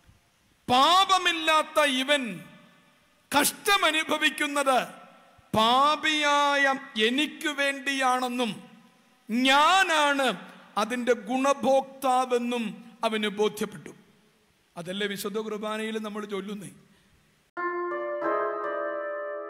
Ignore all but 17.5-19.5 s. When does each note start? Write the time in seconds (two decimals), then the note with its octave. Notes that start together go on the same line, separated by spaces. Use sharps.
17.57 F4
17.91 D5
18.21 E4 G#4 C5 D#5
18.64 D5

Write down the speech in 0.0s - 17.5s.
പാപമില്ലാത്ത ഇവൻ കഷ്ടമനുഭവിക്കുന്നത് പാപിയായ എനിക്ക് വേണ്ടിയാണെന്നും ഞാനാണ് അതിന്റെ ഗുണഭോക്താവെന്നും അവന് ബോധ്യപ്പെട്ടു. അതല്ലേ വിശുദ്ധ കുർബാനയിൽ നമ്മൾ ചൊല്ലുന്നേ?